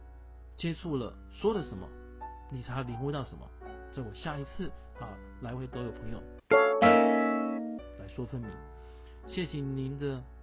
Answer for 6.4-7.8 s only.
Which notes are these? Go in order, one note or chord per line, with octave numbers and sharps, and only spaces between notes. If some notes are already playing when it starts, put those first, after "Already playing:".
A4 C#5 F5
A#3 C#4 D#4 E5 F5